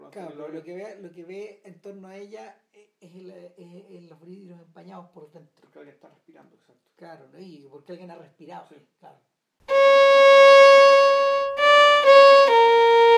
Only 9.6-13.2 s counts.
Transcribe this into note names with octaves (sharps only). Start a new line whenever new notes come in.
C#5
D5
C#5
A#4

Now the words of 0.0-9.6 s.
lo claro, lo, que ve, lo que ve en torno a ella es, el, es, los vidrios empañados por dentro. Porque alguien está respirando, exacto. Claro, y porque alguien ha respirado, sí. claro.